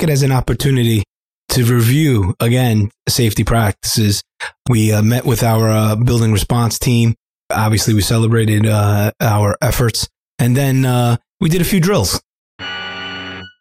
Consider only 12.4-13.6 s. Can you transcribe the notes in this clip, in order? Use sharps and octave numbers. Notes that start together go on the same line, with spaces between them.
F#2 C#4 G4 F#6